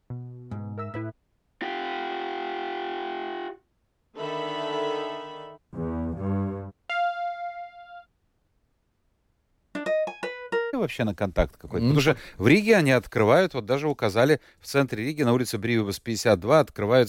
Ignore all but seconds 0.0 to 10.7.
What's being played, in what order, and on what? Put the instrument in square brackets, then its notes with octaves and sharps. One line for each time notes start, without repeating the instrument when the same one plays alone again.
[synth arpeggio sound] B2
[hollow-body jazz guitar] G#2
[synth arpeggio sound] A#4 E5 E6
[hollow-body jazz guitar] A2 [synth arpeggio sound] E4 B4 E5
[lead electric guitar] F4 G4
[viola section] D3 D#3 A4 E5 B5
[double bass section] E2
G2
[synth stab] F5
[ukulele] D4
D#5
G#5
B4
A#4